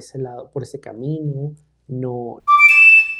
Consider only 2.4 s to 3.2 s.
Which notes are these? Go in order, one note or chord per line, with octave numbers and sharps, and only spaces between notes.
D6
D7
E7